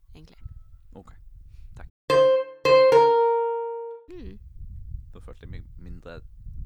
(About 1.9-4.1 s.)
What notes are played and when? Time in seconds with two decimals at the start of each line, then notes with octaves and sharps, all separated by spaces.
2.10 C5
2.65 C5
2.92 A#4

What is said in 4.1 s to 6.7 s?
Mm. Da følte jeg meg mindre